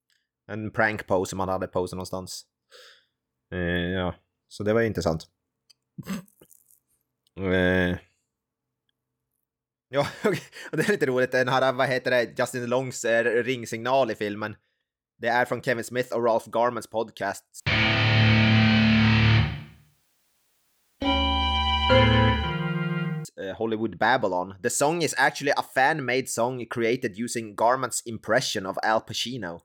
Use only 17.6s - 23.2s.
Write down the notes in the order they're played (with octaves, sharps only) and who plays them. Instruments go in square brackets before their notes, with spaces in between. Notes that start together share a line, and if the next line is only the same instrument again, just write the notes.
[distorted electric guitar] D2 A2
[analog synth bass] D2 [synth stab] C#4 [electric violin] G5 B5
[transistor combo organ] A2 B3 G#4 [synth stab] C5 F6 C7
[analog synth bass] D#3 [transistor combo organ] F3